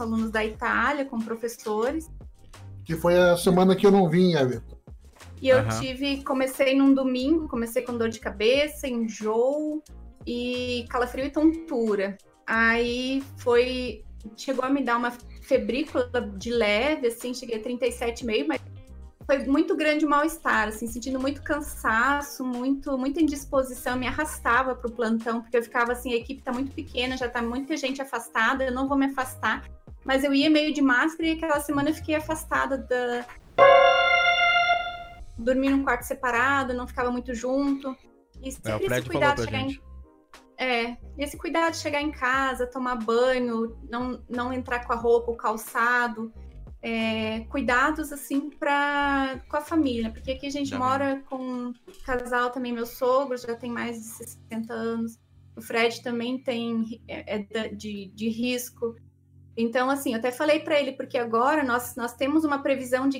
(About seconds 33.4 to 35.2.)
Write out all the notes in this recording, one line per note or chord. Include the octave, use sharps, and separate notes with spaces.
C5 C#5 F5 F#5